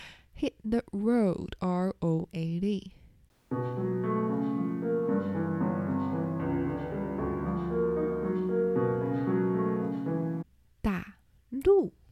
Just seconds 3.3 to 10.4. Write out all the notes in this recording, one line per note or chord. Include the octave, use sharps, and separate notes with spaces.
B2
F#3
A3
C#3
F3
A#3
G2
E3
G1
C3
E3
C#2
D3
G3
D2
F3
A#3
D#4
F#3
A#3
B2
C#3
F#3
A3
C#3
E3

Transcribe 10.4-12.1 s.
打路，